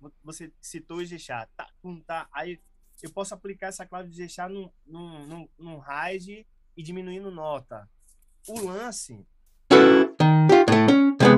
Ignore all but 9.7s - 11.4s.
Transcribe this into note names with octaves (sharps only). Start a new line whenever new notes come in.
C#4 E4 F#4 A4 B4
D#3
F4 G4
A2 A3
C#4
C3 G#3 B3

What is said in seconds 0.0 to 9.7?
você citou o Ijexá, tá, tá, aí eu posso aplicar essa clave de Ijexá num, num, num, num RAID e diminuindo nota. O lance